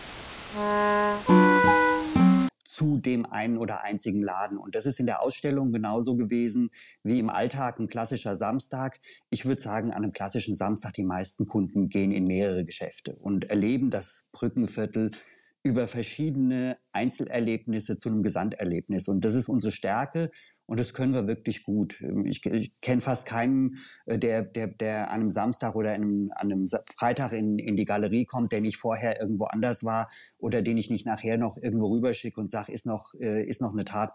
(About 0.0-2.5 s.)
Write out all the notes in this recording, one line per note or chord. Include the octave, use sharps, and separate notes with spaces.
G#3
F#3 D4 F4 B4
D#4 G#5
F#3 C4